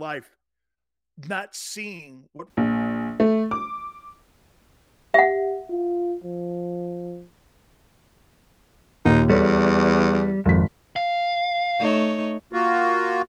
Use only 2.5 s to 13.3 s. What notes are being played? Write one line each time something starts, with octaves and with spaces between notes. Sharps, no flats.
A#1
A3
D6
G4 E5 F#5
F4
F3
D#2 A#2 D#4
E2 G3 A4 C#5
G#1 F2 B6
F5
A3 D#4 C#5
A#3 F4 F#4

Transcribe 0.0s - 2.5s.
life not seeing what